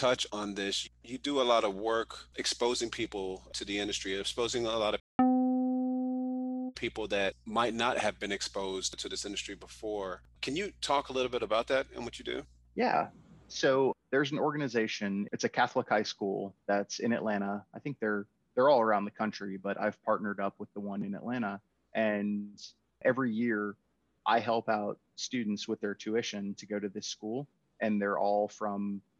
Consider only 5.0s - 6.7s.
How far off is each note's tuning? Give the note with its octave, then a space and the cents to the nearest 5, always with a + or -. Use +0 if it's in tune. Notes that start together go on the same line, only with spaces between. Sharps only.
C4 -45